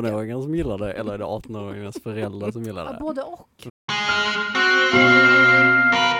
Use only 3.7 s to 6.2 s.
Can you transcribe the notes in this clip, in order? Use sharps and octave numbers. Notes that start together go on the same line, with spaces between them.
G#3
F6
C4 F#4
B2 F5
D#2 A#4 B4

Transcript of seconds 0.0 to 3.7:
18-åringar som gillar det eller är det 18-åringarnas föräldrar som gillar Ja, det? både och.